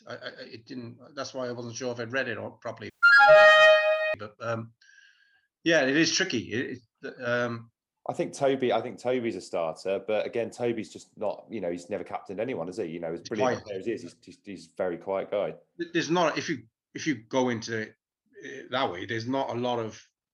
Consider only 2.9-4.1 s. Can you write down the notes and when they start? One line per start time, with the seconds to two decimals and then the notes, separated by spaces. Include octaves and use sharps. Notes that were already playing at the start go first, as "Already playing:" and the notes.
3.03 F6
3.11 G#6
3.19 G#5
3.28 D#5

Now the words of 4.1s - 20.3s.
But um, yeah, it is tricky. It, it, um, I think Toby. I think Toby's a starter, but again, Toby's just not. You know, he's never captained anyone, has he? You know, as brilliant as he is, he's, he's, he's very quiet guy. There's not if you if you go into it eh, that way, there's not a lot of